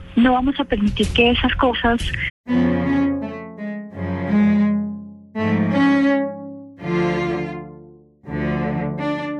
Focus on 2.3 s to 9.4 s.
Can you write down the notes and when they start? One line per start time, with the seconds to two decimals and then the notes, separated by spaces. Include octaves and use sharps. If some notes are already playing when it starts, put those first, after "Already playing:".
2.48 F2 C#3 F3 B3
2.86 C#4
3.22 A3
3.58 G#3
3.94 F#2 C#3 F3
4.30 G#3
5.38 G#2 F3 A3
5.74 C#4
6.83 D2 D3 F3 F4
8.28 D2 D3 F3
9.00 D4